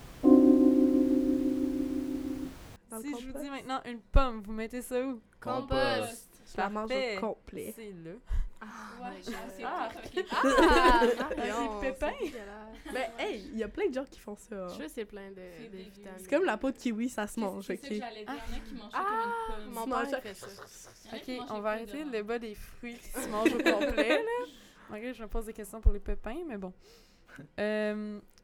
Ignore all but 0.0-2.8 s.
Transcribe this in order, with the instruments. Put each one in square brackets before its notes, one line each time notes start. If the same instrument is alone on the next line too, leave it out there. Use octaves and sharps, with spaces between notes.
[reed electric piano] C4 D4 D#4 F4 F#4 C5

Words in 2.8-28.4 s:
Dans le si je vous dis compost. maintenant une pomme, vous mettez ça où? Compost. Je la mange au complet. C'est là. Ah, Ouais, c'est God. Ah. ok. Ah, Marion, les pépins. c'est dégueulasse. Ben, hey, il y a plein de gens qui font ça. hein. Je sais, c'est plein de, C'est de vitamines. C'est comme la peau de kiwi, ça se C'est- mange, C'est ça que ok? j'allais dire? Il y en a qui mangent ça Ah, comme une Mon pomme. mange père fait ça. Ok, on va arrêter le débat des fruits qui se mangent au complet, là. Ok, je me pose des questions pour les pépins, mais bon. Euh,